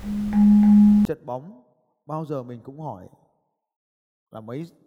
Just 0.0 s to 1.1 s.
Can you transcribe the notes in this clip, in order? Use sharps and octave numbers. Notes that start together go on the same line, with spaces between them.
G#3
G#3
G#3